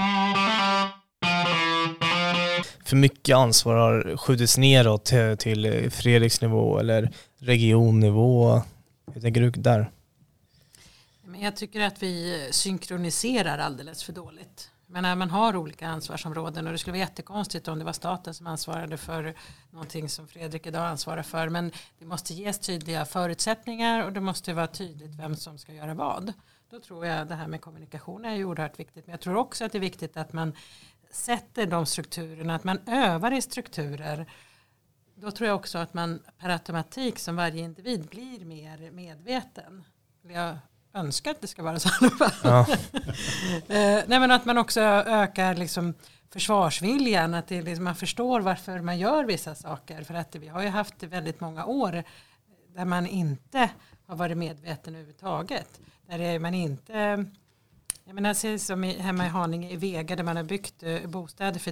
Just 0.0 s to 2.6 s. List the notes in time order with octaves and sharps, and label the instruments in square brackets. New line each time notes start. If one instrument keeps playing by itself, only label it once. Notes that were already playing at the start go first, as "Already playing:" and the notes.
Already playing: [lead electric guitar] G3
G3
A3
G3
F3
F3
E3
E3
F3
F3